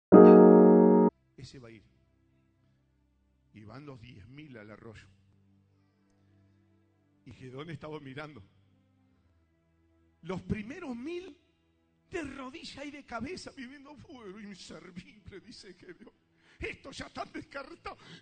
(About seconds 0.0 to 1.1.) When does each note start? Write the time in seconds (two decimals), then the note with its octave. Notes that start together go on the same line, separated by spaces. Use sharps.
0.12 F#3 A#3 D#4 G#4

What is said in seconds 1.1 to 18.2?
ese va a ir. Y van los diez mil al arroyo. Y Gedón estaba mirando. Los primeros mil de rodilla y de cabeza viviendo fuego inservible, dice que Dios. Esto ya está descartado.